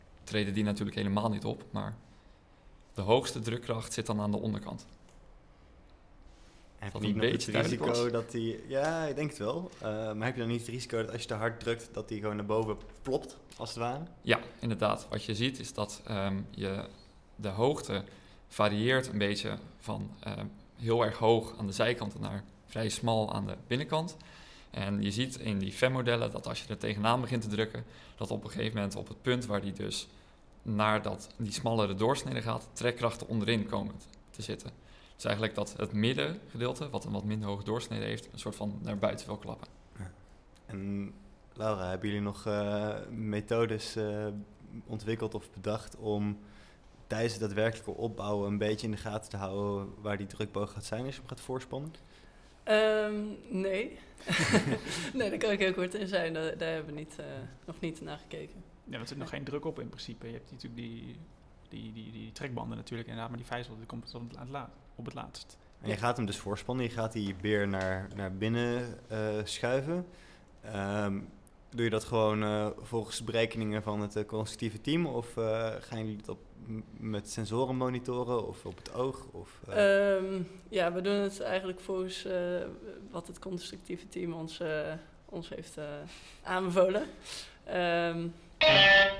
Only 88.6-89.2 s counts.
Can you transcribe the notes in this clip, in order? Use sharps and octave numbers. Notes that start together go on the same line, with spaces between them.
D#4
C#3
G3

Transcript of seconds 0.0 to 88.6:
treden die natuurlijk helemaal niet op. Maar de hoogste drukkracht zit dan aan de onderkant. Heb je niet nog het risico dat die... Ja, ik denk het wel. Eh, maar heb je dan niet het risico dat als je te hard drukt, dat die gewoon naar boven plopt, als het ware? Ja, inderdaad. Wat je ziet is dat ehm, je de hoogte varieert een beetje van ehm, heel erg hoog aan de zijkanten naar vrij smal aan de binnenkant. En je ziet in die FEM-modellen dat als je er tegenaan begint te drukken, dat op een gegeven moment op het punt waar die dus naar dat, die smallere doorsnede gaat, trekkrachten onderin komen te zitten. Dus eigenlijk dat het middengedeelte, wat een wat minder hoge doorsnede heeft, een soort van naar buiten wil klappen. En Laura, hebben jullie nog eh, methodes eh, ontwikkeld of bedacht om tijdens het daadwerkelijke opbouwen een beetje in de gaten te houden waar die drukboog gaat zijn als je hem gaat voorspannen? Ehm, nee. nee, daar kan ik heel kort in zijn. Daar, daar hebben we niet, eh, nog niet naar gekeken. Ja, er zit nog geen druk op in principe. Je hebt natuurlijk die, die, die, die trekbanden natuurlijk inderdaad, maar die vijzel die komt op het, laat, op het laatst. En je gaat hem dus voorspannen, je gaat die beer naar, naar binnen eh, schuiven. Ehm, doe je dat gewoon eh, volgens berekeningen van het eh, constructieve team? Of eh, gaan jullie op, m- met sensoren monitoren of op het oog? Of, eh, Ehm, ja, we doen het eigenlijk volgens eh, wat het constructieve team ons, eh, ons heeft eh, aanbevolen. Ehm,